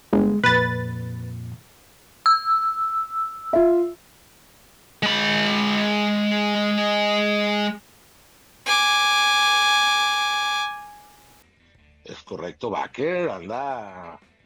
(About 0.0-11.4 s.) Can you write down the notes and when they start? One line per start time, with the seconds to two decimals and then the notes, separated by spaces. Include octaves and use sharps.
0.13 G1 G#3
0.43 F2 A#2 B4 A6
2.26 E6
3.53 F4 E5
5.03 G#3 B5
8.66 G#5 D6